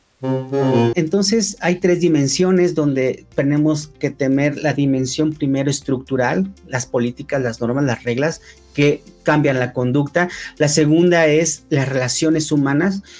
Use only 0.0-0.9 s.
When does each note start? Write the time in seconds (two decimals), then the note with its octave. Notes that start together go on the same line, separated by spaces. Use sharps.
0.23 C3
0.52 C#3
0.62 C3
0.72 A#2